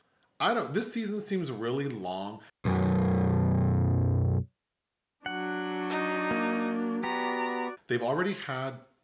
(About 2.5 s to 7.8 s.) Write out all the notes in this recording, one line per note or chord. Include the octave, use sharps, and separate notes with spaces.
B1 F#2
F#3 D4 F#5
D#4
A#3
B3 F#4 G4 D5 A#5